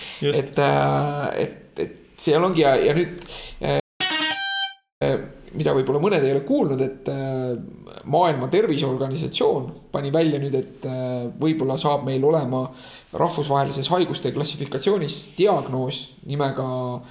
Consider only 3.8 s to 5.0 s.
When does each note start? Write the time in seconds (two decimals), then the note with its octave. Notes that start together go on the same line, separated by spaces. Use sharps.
4.01 F#4
4.11 D#4
4.21 D#4
4.31 G5